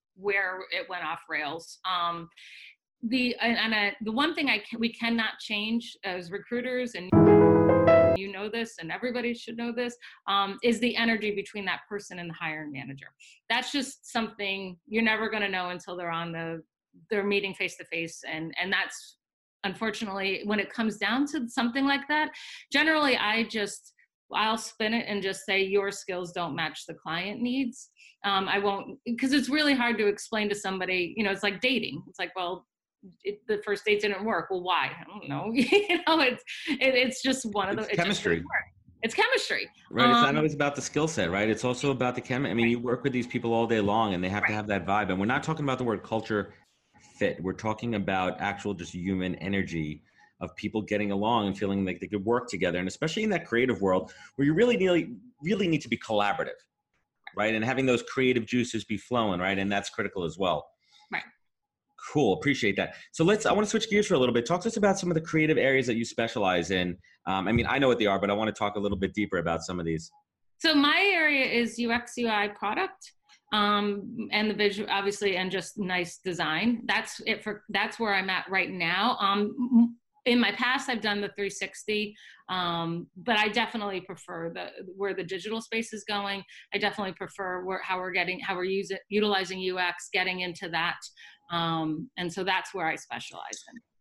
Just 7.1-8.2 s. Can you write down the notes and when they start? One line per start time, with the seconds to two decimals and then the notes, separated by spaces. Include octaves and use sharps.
7.12 G#2 E3 G#3 E4
7.27 G#4
7.41 B4
7.55 B4
7.69 C5
7.87 E5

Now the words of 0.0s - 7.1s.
where it went off rails. Um, the and, and I, the one thing I can, we cannot change as recruiters, and